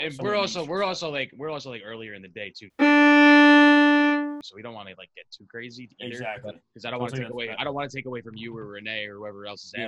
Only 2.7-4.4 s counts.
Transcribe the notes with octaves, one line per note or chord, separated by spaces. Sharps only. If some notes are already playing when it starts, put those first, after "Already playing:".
D4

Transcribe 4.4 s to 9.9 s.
so we don't want to like get too crazy either. exactly. Because I don't want to take away. understand. I don't want to take away from you or Renee or whoever else is there.